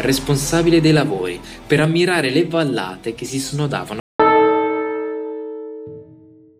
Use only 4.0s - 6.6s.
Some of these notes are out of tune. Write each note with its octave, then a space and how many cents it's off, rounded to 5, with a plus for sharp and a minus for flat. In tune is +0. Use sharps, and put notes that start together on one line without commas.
D#4 +20 A4 +0 D5 -30